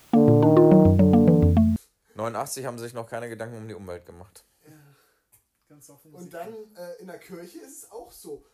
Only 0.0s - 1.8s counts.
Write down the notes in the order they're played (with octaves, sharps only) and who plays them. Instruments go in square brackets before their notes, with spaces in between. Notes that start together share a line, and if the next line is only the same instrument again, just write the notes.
[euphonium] D3 [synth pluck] A#3
[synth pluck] A#2
[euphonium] D#3 [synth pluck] D4
[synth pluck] F4
F#3
F#2
[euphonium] D3 [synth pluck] F#3
[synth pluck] A#3
E3
F2
A3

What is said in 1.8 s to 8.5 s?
89 haben sich noch keine Gedanken um die Umwelt gemacht. Ganz offen. Und dann äh, in der Kirche ist es auch so.